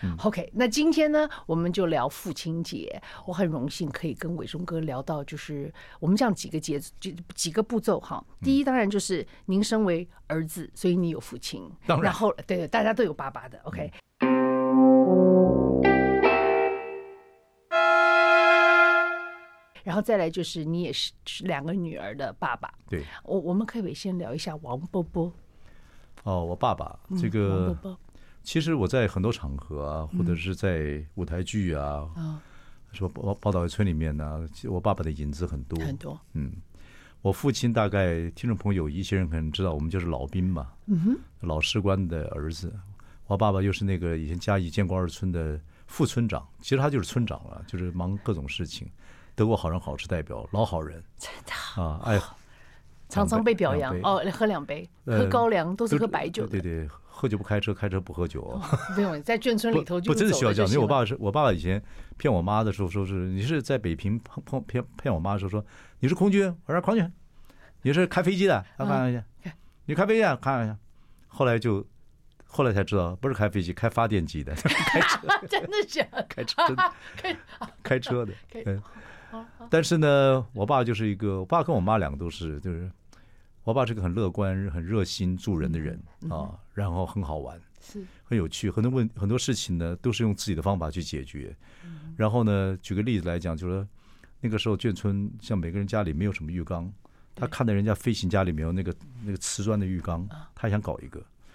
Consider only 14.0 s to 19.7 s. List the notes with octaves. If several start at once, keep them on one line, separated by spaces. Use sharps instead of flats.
C3
C4
F#3
C2
G4
G4 A#4 E5
F4 E5 G#5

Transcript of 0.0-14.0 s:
，OK。那今天呢，我们就聊父亲节。我很荣幸可以跟伟忠哥聊到，就是我们这样几个节，就几个步骤哈。第一，当然就是您身为儿子，所以你有父亲。当然。然后，对对，大家都有爸爸的，OK。